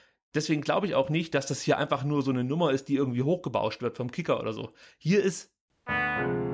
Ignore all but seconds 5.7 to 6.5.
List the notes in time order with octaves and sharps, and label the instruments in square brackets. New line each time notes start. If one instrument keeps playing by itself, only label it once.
[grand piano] D2 [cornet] B3
[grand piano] C3 F3 G#3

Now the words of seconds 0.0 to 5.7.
Deswegen glaube ich auch nicht, dass das hier einfach nur so eine Nummer ist, die irgendwie hochgebauscht wird vom Kicker oder so. Hier ist